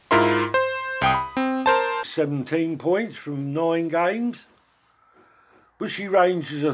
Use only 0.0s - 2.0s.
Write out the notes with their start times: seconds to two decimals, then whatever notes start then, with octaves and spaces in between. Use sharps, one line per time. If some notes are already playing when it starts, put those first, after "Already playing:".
0.11 G#2 E4 F4 A#4 E5 C6
0.54 C5
1.01 C2 G5 D#6
1.14 B5
1.37 C4
1.66 A#4 C5 A5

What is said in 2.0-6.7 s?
17 points from 9 games. Bushey Rangers are